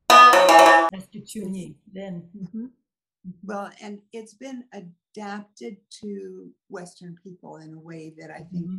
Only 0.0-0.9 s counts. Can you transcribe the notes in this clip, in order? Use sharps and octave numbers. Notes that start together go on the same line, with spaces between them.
B3
F#3
E3
F#3
E3